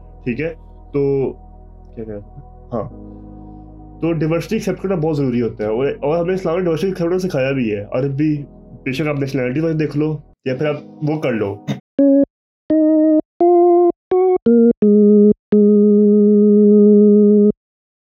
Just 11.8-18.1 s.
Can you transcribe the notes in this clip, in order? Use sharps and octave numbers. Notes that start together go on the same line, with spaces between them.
C#4
D#4
F4
F#4
A#3
G#3
G#3